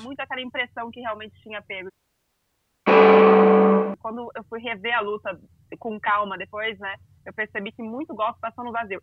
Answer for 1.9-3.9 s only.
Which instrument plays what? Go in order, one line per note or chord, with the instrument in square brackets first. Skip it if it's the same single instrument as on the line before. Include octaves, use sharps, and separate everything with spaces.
[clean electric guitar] G3 F#4 A4 B4 C5 G#5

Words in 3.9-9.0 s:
E quando eu fui rever a luta com calma depois, né? Eu percebi que muito golpe passou no vazio.